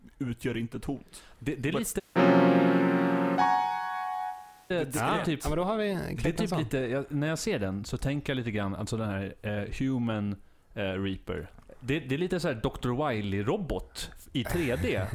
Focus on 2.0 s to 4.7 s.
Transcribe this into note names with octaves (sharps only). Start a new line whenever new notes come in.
C3 F3 F#3 A#3 C4 C#4
F#5 G#5 A#5 C#6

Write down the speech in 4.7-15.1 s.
det- Det, Ja, är typ, ja, men då har vi det är typ lite... Jag, när jag ser den så tänker jag lite grann, alltså den här eh, Human eh, Reaper. Det, det är lite så här Dr. Wily-robot i 3D.